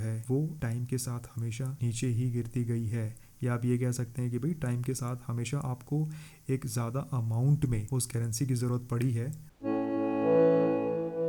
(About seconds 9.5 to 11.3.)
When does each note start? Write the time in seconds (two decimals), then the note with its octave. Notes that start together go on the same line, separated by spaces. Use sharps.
9.62 A2 C#4
9.92 A2
10.22 E3
10.52 A2
10.81 E3
11.11 E3